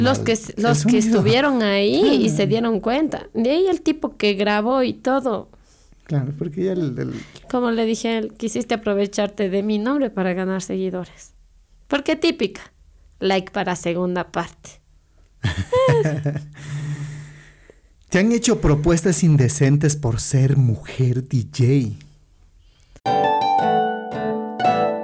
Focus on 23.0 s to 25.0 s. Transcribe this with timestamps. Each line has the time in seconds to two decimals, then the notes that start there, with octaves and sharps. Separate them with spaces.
23.06 F#2 D3 G3 B3 G5
23.24 A5
23.41 G5
23.58 G2 E3 A3 F#5
24.11 E2 D3 A3
24.59 F#5
24.64 A2 E3 G3 B3 E5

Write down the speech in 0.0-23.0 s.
Los que, los que estuvieron ahí y se dieron cuenta. De ahí el tipo que grabó y todo. Claro, porque ya el, Como le dije, quisiste aprovecharte de mi nombre para ganar seguidores. Porque típica. Like para segunda parte. ¿Te han hecho propuestas indecentes por ser mujer DJ?